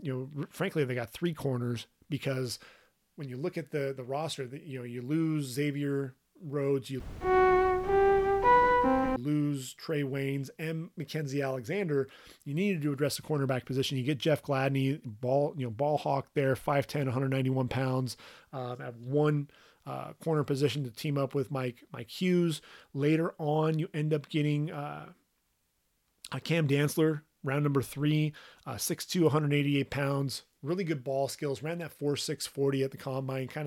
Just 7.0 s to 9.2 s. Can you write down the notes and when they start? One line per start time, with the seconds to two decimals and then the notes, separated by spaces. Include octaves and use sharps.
7.24 F#4
7.86 G4
8.44 B4
8.83 C4